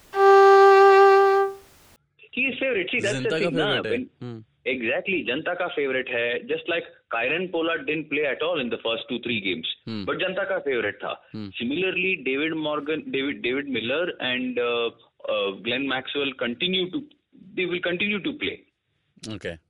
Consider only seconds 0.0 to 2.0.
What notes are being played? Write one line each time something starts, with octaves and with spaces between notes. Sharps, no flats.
G4